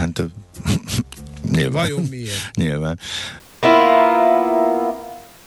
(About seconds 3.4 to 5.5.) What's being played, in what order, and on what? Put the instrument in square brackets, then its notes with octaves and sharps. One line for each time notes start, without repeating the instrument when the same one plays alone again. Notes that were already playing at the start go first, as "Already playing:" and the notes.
[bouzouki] A#3 B3 E4 F4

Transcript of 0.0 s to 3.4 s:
Hát, nyilván. Vajon miért? nyilván.